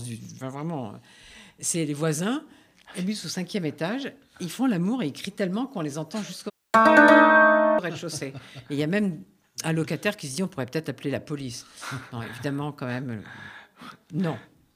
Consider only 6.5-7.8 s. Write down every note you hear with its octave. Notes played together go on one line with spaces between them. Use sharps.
A3
D#4
D4
D#4